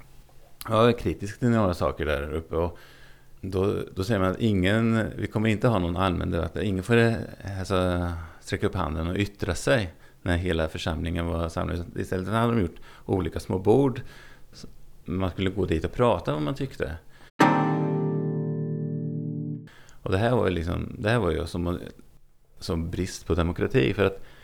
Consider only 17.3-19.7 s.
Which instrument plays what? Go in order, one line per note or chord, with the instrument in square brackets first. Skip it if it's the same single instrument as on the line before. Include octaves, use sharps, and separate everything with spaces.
[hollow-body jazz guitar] A#2 D3 D#3 G3 C4 D4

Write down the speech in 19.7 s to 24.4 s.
Och det här var ju, liksom, det här var ju som, som brist på demokrati. För att